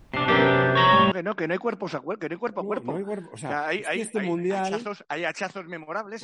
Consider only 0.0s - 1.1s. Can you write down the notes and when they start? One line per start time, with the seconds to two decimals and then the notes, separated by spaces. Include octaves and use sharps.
0.14 C3 D4 C7
0.28 F#2 C3 B3 D4 G4 A#4
0.75 C#5 A#5
0.91 A2 G3